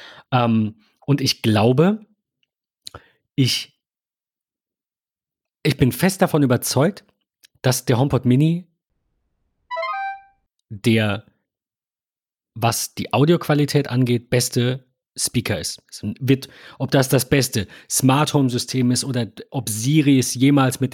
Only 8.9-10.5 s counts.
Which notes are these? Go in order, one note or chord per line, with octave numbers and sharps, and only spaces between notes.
B5
E5
C6
D#6
G5